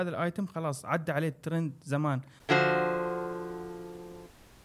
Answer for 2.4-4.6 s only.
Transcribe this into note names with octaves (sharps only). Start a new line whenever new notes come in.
D3 F3 F#4 C5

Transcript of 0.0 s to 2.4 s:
هذا ال item خلاص عدى عليه الترند زمان.